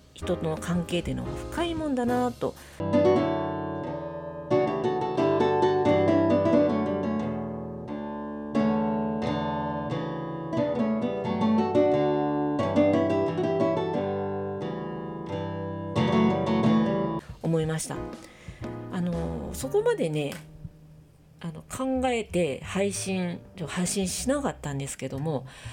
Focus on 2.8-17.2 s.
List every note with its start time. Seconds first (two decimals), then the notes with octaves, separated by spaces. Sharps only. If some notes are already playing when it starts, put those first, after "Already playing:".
Already playing: G2 E3
2.93 B3 D4
3.05 F#4
3.16 F#2 D3 C#4 E4
3.83 E2 D3
4.50 D2 C#3 E3 D4 F#4
4.67 E4 G4
4.84 F#4 A4
5.01 F#4 A4
5.17 G2 D3 E4 G4
5.40 F#4 A4
5.62 F#4 A4
5.85 G2 E3 D4 F#4
6.08 C#4 E4
6.30 B3 D4
6.45 E4
6.53 F#2 D3 B3 D4
6.69 A3 C#4
6.86 G3
7.03 A3 C#4
7.19 E2 B2
7.88 D2 D3
8.55 E2 D3 A3 C#4
9.22 E2 D3
9.90 D2 C#3 E3
10.53 E4
10.57 E2 C#3 E3 B3 D4
10.75 B3
10.79 A3 C#4
11.02 G3 B3
11.24 G2 E3 F#3 A3
11.41 A3 C#4
11.58 F#4 A4
11.75 D4 F#4
11.92 D2 D3
12.59 G2 E3 C#4 E4
12.76 B3 D4
12.93 C#4 E4
13.10 E4 G4
13.26 G2 E3
13.37 F#4
13.43 E4 G4
13.60 C#4 E4
13.77 F#4 A4
13.93 G2 D3 G3 B3
14.61 D2 C#3 E3
15.29 G2 E3
15.96 F#2 C#3 E3 F#3 A3
16.08 G3
16.12 F#3 A3
16.30 G3
16.46 F#3 A3
16.63 D2 C#3 E3 F#3 A3
16.86 G3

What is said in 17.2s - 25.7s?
思いました。あのそこまでねあの考えて配信配信しなかったんですけども